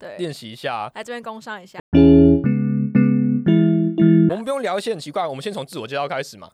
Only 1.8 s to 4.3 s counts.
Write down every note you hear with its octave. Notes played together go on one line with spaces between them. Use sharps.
E2 E3 C#4 E4 G#4
C#3 G#3 B3
C#3 G#3 B3
E3 G#3 E4
E3 G#3 E4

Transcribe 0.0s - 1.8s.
练习一下，来这边工商一下。